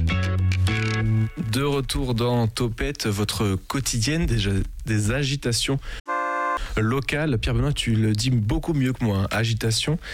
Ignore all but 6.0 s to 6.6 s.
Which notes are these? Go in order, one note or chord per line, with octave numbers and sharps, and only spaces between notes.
D4 F4 C5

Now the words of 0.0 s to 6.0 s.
De retour dans Topette, votre quotidienne des, des agitations